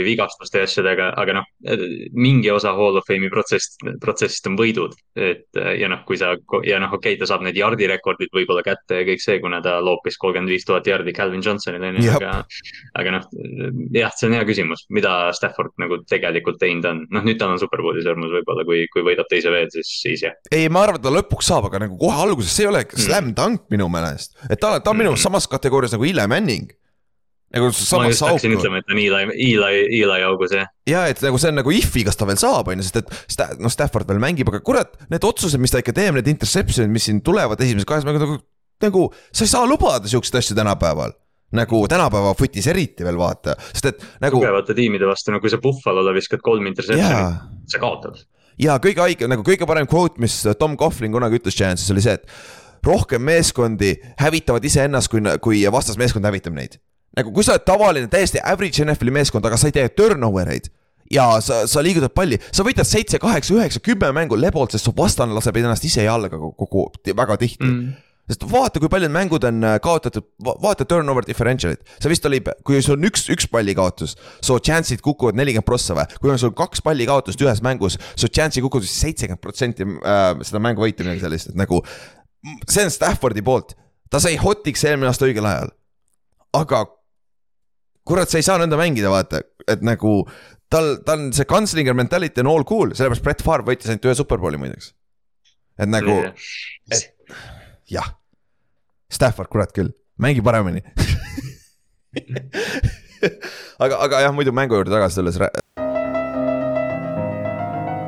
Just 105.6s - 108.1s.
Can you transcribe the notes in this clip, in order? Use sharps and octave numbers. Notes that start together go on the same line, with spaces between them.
C2 D#5
E5
C2
E5
C3 D#5
E5
C3 D#5
E5
A1 E5
D#5
G#2 D#5
D#5
A1 E5
F5
D#3 F5
F#5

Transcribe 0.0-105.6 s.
vigastuste ja asjadega, aga noh, mingi osa Hall of Fame'i protsess, protsessist on võidud. et ja noh, kui sa ja noh, okei okay,, ta saab need jardi rekordid võib-olla kätte ja kõik see, kuna ta loopis kolmkümmend viis tuhat jardi Calvin Johnsonile on ju, aga. aga noh, jah, see on hea küsimus, mida Stafford nagu tegelikult teinud on, noh nüüd tal on superbowli sõrmus võib-olla, kui, kui võidab teise veel, siis, siis jah. ei, ma arvan, et ta lõpuks saab, aga nagu kohe alguses, see ei ole mm. slam dunk minu meelest et ta, ta on minu arust samas kategoorias nagu Eli Manning. nagu ma just hakkasin ütlema, et on Eli, Eli, Eli augus jah. ja et nagu see on nagu if'i, kas ta veel saab, on ju, sest et noh, Stafford veel mängib, aga kurat, need otsused, mis ta ikka teeb, need interception'id, mis siin tulevad esimeses kahes mängus nagu, nagu sa ei saa lubada siukseid asju tänapäeval nagu tänapäeva footis eriti veel vaata, sest et nagu. tugevate tiimide vastu, no kui sa Buffalo'le viskad kolm interception'it, sa kaotad. ja kõige haige, nagu kõige parem quote, mis Tom Coughlin kunagi ütles Giantsis oli see, et rohkem meeskondi hävitavad iseennast, kui, kui vastasmeeskond hävitab neid. nagu kui sa oled tavaline, täiesti average NFL-i meeskond, aga sa ei tee turnover eid ja sa, sa liigutad palli, sa võidad seitse, kaheksa, üheksa, kümme mängu lebolt, sest su vastane laseb ennast ise jalga kogu, väga tihti mm sest vaata, kui paljud mängud on äh, kaotatud, vaata turnover differential'it, see vist oli, kui sul on üks, üks palli kaotus, su chance'id kukuvad nelikümmend prossa või, kui on sul kaks palli kaotust ühes mängus, su chance'i kukuvad seitsekümmend protsenti äh, seda mängu võita, midagi sellist, et nagu. See on Staffordi poolt, ta sai hot'iks eelmine aasta õigel ajal, aga kurat, sa ei saa nõnda mängida, vaata, et nagu tal, ta on see gunslinger mentality on all cool, sellepärast Brett Favre võitis ainult ühe superbowli muideks. et nagu, et jah. Stafford, kurat küll, mängi paremini. Aga, aga jah, muidu mängu juurde tagasi tulles,